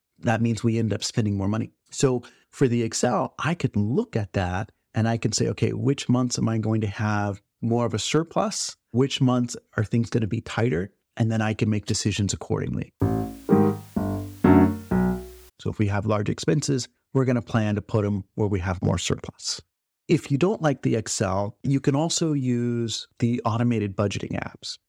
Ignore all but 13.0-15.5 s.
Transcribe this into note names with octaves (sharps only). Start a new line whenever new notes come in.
A1
G#2 D#3 G3
G1
F#2 D3 F#3 A3
B1